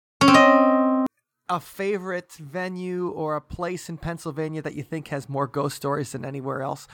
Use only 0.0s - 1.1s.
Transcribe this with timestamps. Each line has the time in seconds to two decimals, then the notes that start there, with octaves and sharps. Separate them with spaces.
0.21 C#4
0.28 C4
0.34 D#5